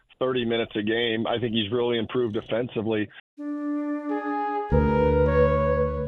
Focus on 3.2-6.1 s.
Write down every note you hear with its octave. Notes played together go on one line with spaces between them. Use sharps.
D4
G#4
D2 A#4 B4
C#5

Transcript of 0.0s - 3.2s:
30 minutes a game. I think he's really improved defensively.